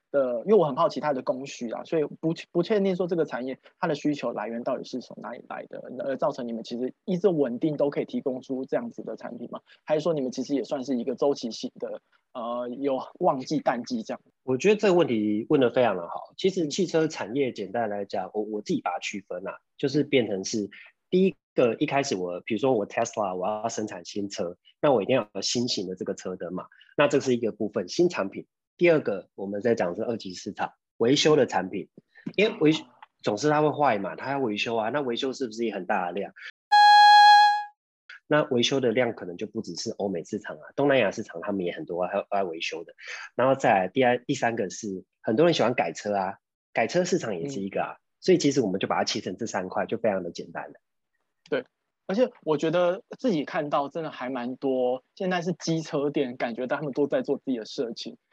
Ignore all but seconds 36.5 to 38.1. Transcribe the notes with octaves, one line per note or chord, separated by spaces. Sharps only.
G#5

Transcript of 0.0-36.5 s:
呃，因为我很好奇它的供需啊，所以不不确定说这个产业它的需求来源到底是从哪里来的，而造成你们其实一直稳定都可以提供出这样子的产品吗？还是说你们其实也算是一个周期性的，呃，有旺季淡季这样？我觉得这个问题问得非常的好。其实汽车产业简单来讲，我我自己把它区分啊，就是变成是 第一个一开始我比如说我 Tesla 我要生产新车，那我一定要有新型的这个车灯嘛，那这是一个部分新产品。第二个，我们在讲是二级市场维修的产品，因为维总是它会坏嘛，它要维修啊，那维修是不是也很大的量？